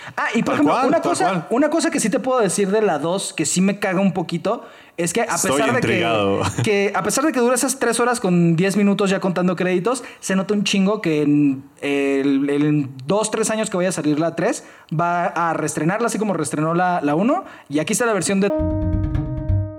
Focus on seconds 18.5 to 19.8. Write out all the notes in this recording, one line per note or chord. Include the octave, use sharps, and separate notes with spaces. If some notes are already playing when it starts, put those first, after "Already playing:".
Already playing: D#4
F2
G2
F2
G2
D3
C3
D3
C3
D3
G2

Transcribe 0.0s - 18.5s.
Ah, y por Tal ejemplo, cual, una cosa, cual. una cosa que sí te puedo decir de la 2 que sí me caga un poquito es que a pesar de que, que a pesar de que dura esas 3 horas con 10 minutos ya contando créditos, se nota un chingo que en el, el 2, 3 años que vaya a salir la 3 va a reestrenarla así como reestrenó la, la 1 y aquí está la versión de